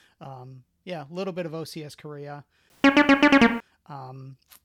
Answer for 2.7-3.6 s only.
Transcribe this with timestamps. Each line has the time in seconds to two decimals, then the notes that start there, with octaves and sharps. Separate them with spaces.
2.84 C#4
2.97 D4
3.09 C#4
3.23 D4
3.32 C#4
3.41 A#3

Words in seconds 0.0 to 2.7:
um, yeah, a little bit of OCS Korea.